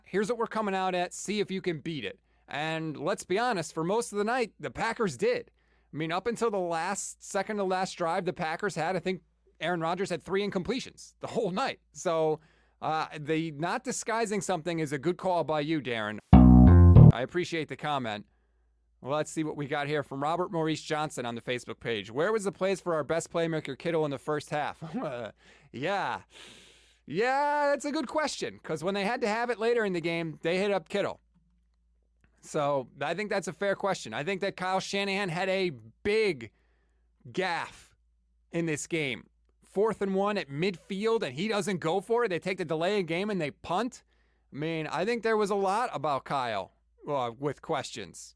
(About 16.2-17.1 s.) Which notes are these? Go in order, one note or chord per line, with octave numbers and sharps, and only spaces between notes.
B1
F2
D#1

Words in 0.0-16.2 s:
Here's what we're coming out at. See if you can beat it. And let's be honest, for most of the night, the Packers did. I mean, up until the last second to last drive, the Packers had, I think, Aaron Rodgers had three incompletions the whole night. So uh, the not disguising something is a good call by you, Darren.